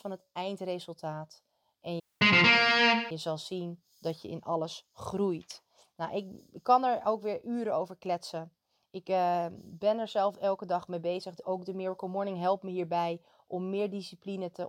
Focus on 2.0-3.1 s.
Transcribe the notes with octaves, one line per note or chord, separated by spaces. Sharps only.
G#3
F3
A#3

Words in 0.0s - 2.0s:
van het eindresultaat. En